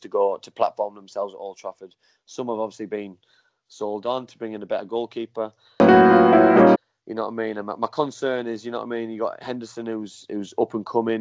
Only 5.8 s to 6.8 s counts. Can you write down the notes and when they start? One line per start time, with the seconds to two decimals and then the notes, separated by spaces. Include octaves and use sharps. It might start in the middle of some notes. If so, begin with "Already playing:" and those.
Already playing: A2 F#3 A#3 C#4 B4
5.88 F#4
6.11 F4
6.33 E4
6.55 A#2 G3 A#3 C#4 D#4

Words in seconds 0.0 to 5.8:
to go to platform themselves at Old Trafford. Some have obviously been sold on to bring in a better goalkeeper.